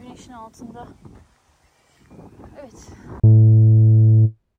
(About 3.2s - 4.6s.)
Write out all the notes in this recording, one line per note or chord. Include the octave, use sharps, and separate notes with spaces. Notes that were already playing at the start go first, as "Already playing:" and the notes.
A2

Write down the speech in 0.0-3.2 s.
güneşin altında evet